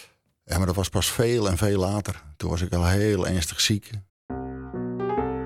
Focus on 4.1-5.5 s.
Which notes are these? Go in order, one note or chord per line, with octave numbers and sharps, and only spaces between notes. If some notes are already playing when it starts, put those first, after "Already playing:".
C2
B2 F#3
G4
G#4
C2 A4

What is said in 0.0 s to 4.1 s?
Ja, maar dat was pas veel en veel later. Toen was ik al heel ernstig ziek.